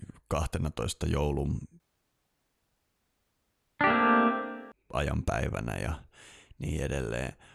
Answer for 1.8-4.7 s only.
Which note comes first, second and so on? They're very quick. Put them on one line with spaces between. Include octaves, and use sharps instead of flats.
D4 G4 A3 A#3 C4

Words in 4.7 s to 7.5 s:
ajanpäivänä ja niin edelleen.